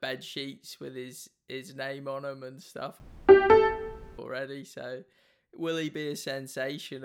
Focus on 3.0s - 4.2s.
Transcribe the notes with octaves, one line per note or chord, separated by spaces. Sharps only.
G4
A4